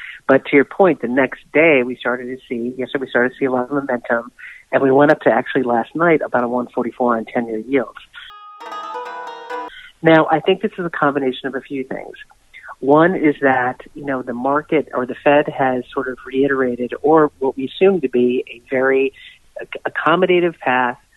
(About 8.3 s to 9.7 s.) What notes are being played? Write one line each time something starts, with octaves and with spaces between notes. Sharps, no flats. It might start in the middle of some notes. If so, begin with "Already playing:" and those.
Already playing: G#4
E3 A#4
A3
G#4
A4
B4
E3 G3 A#3 B4
A#4
D#3 G3 A#3 B4